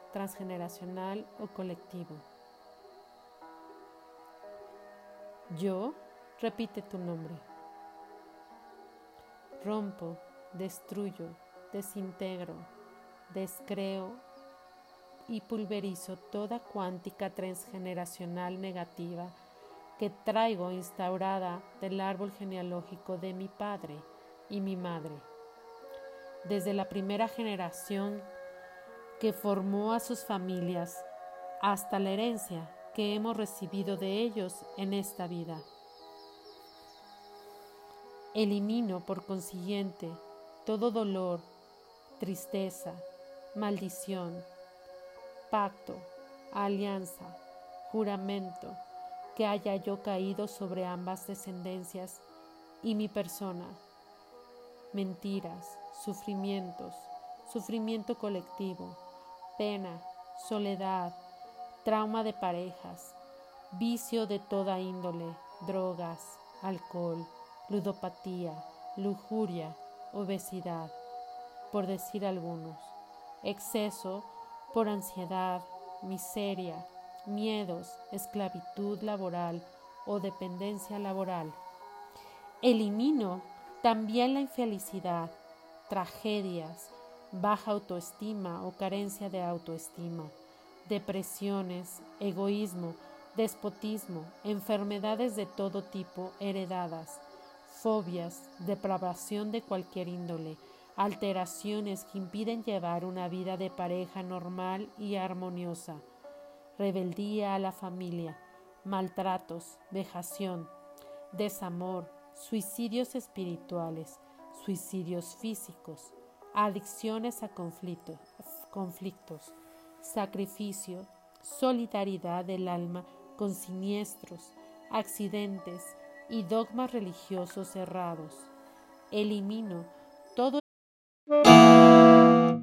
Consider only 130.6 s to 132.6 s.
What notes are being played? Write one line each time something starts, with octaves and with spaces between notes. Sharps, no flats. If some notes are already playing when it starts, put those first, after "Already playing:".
D4
E3 A#3 B3 E4 G#4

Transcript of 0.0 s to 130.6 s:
transgeneracional o colectivo. Yo Repite tu nombre. Rompo, destruyo, desintegro, descreo y pulverizo toda cuántica transgeneracional negativa que traigo instaurada del árbol genealógico de mi padre y mi madre. Desde la primera generación que formó a sus familias hasta la herencia que hemos recibido de ellos en esta vida. Elimino, por consiguiente, todo dolor, tristeza, maldición, pacto, alianza, juramento que haya yo caído sobre ambas descendencias y mi persona. Mentiras, sufrimientos, sufrimiento colectivo, pena, soledad, trauma de parejas, vicio de toda índole, drogas, alcohol, ludopatía, lujuria, obesidad, por decir algunos, exceso por ansiedad, miseria, miedos, esclavitud laboral o dependencia laboral. Elimino también la infelicidad, tragedias, baja autoestima o carencia de autoestima, depresiones, egoísmo, despotismo, enfermedades de todo tipo heredadas, fobias, depravación de cualquier índole, alteraciones que impiden llevar una vida de pareja normal y armoniosa, rebeldía a la familia, maltratos, vejación, desamor, suicidios espirituales, suicidios físicos, adicciones a conflictos, conflictos sacrificio, solidaridad del alma con siniestros, accidentes, y dogmas religiosos cerrados. Elimino todo